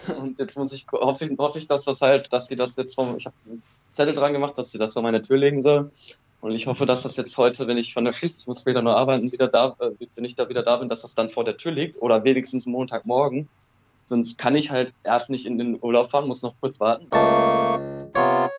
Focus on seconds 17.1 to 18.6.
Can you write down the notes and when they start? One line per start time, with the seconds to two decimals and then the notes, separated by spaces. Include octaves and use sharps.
17.13 C#2 A3 A#3 A5 C#6
18.15 C3 B3 F4 C#5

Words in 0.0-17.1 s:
Und jetzt muss ich, hoffe ich, hoffe ich, dass das halt, dass sie das jetzt vom, ich habe einen Zettel dran gemacht, dass sie das vor meine Tür legen soll. Und ich hoffe, dass das jetzt heute, wenn ich von der Schicht, ich muss später noch arbeiten, wieder da, äh, wenn ich da wieder da bin, dass das dann vor der Tür liegt oder wenigstens Montagmorgen. Sonst kann ich halt erst nicht in den Urlaub fahren, muss noch kurz warten.